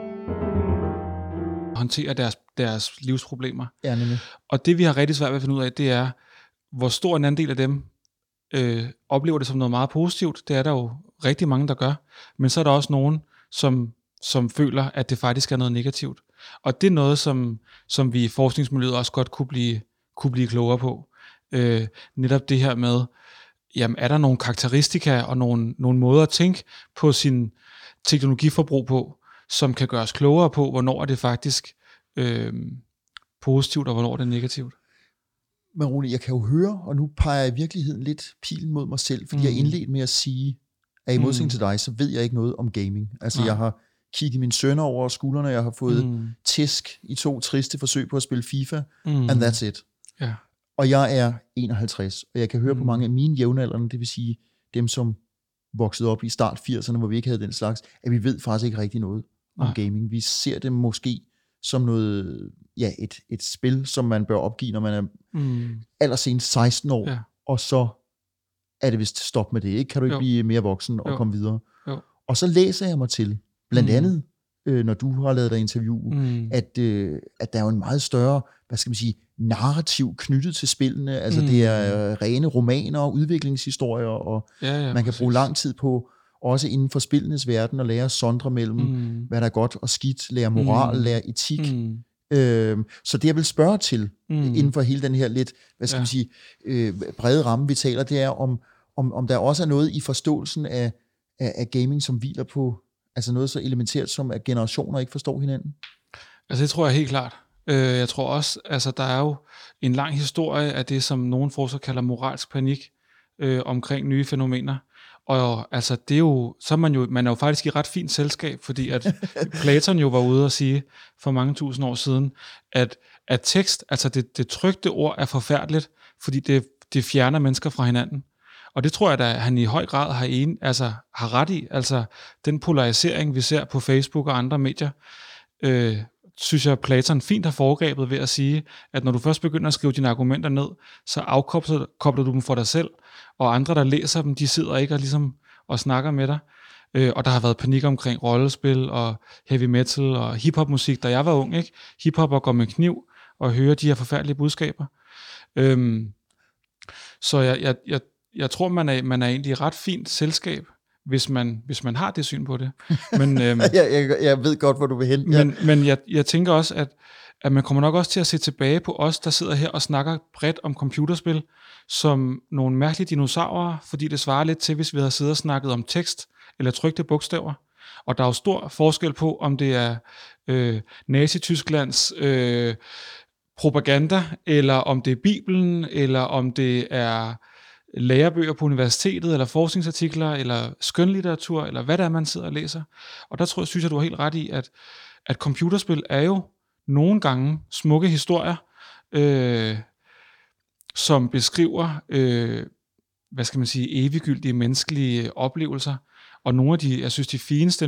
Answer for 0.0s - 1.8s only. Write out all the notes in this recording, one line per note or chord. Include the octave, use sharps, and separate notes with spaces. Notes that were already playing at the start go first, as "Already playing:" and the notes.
Already playing: G3 A3
F2 G#3 A#3
E2 G3 A3
F2 F#3 G#3
F2 F3 G3
D#3 F3
E3
D#3 F3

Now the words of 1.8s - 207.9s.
håndtere deres, deres livsproblemer. Ja, nemlig. Og det, vi har rigtig svært ved at finde ud af, det er, hvor stor en anden del af dem øh, oplever det som noget meget positivt. Det er der jo rigtig mange, der gør. Men så er der også nogen, som, som føler, at det faktisk er noget negativt. Og det er noget, som, som vi i forskningsmiljøet også godt kunne blive, kunne blive klogere på. Øh, netop det her med, jamen er der nogle karakteristika og nogle, nogle måder at tænke på sin teknologiforbrug på, som kan gøre os klogere på, hvornår er det faktisk øh, positivt, og hvornår er det negativt. Men Rune, jeg kan jo høre, og nu peger jeg i virkeligheden lidt pilen mod mig selv, fordi mm. jeg indledte med at sige, at i modsætning mm. til dig, så ved jeg ikke noget om gaming. Altså Nej. jeg har kigget mine sønner over skuldrene, jeg har fået mm. tisk i to triste forsøg på at spille FIFA, mm. and that's it. Ja. Og jeg er 51, og jeg kan høre mm. på mange af mine jævnaldrende, det vil sige dem, som voksede op i start 80'erne, hvor vi ikke havde den slags, at vi ved faktisk ikke rigtig noget om Nej. gaming. Vi ser det måske som noget, ja, et, et spil, som man bør opgive, når man er mm. allersenest 16 år, ja. og så er det vist stop med det, ikke? Kan du ikke jo. blive mere voksen og jo. komme videre? Jo. Og så læser jeg mig til, blandt mm. andet, øh, når du har lavet dig interview, mm. at, øh, at der er jo en meget større, hvad skal man sige, narrativ knyttet til spillene. Altså mm. det er øh, rene romaner og udviklingshistorier, og ja, ja, man kan bruge lang tid på, også inden for spillenes verden, at lære at sondre mellem, mm. hvad der er godt og skidt, lære moral, mm. lære etik. Mm. Øhm, så det jeg vil spørge til, mm. inden for hele den her lidt, hvad skal ja. man sige, øh, brede ramme, vi taler, det er, om, om, om der også er noget i forståelsen af, af, af gaming, som hviler på altså noget så elementært som, at generationer ikke forstår hinanden? Altså det tror jeg helt klart. Øh, jeg tror også, altså der er jo en lang historie af det, som nogle forskere kalder moralsk panik øh, omkring nye fænomener. Og altså, det er jo, så er man jo, man er jo faktisk i ret fint selskab, fordi at Platon jo var ude og sige for mange tusind år siden, at, at tekst, altså det, det trygte ord er forfærdeligt, fordi det, det fjerner mennesker fra hinanden. Og det tror jeg, at han i høj grad har, en, altså, har ret i. Altså den polarisering, vi ser på Facebook og andre medier, øh, synes jeg, Platon fint har foregrebet ved at sige, at når du først begynder at skrive dine argumenter ned, så afkobler du dem for dig selv, og andre, der læser dem, de sidder ikke og, ligesom, og snakker med dig. Øh, og der har været panik omkring rollespil og heavy metal og hiphop-musik, da jeg var ung. Ikke? Hiphopper går med kniv og hører de her forfærdelige budskaber. Øhm, så jeg, jeg, jeg, jeg tror, man er, man er egentlig i ret fint selskab, hvis man, hvis man har det syn på det. Men, øhm, jeg, jeg, jeg ved godt, hvor du vil hen. Men, ja. men jeg, jeg tænker også, at, at man kommer nok også til at se tilbage på os, der sidder her og snakker bredt om computerspil, som nogle mærkelige dinosaurer, fordi det svarer lidt til, hvis vi havde siddet og snakket om tekst eller trykte bogstaver. Og der er jo stor forskel på, om det er øh, Nazi-Tysklands øh, propaganda, eller om det er Bibelen, eller om det er lærebøger på universitetet, eller forskningsartikler, eller skønlitteratur, eller hvad det er, man sidder og læser. Og der tror jeg, synes jeg, du har helt ret i, at, at computerspil er jo nogle gange smukke historier, øh, som beskriver, øh, hvad skal man sige, eviggyldige menneskelige oplevelser. Og nogle af de, jeg synes, de fineste